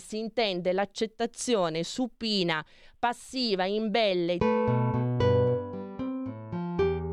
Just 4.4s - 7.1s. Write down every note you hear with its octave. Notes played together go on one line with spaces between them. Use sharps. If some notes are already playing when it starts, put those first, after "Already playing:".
A3 B4
B2
B2
G2 B4
G2
G3
C4
A2
F3
E2 G4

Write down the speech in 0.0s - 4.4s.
si intende l'accettazione supina, passiva, imbelle